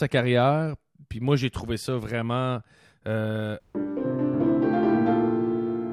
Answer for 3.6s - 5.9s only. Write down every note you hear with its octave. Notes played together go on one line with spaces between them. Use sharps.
G3 D4
C4
C3
D4
D2
C4 E4
A3 G4
F4
E4 G4
A#2
F4 A4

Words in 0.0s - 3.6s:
sa carrière. Puis moi, j'ai trouvé ça vraiment euh,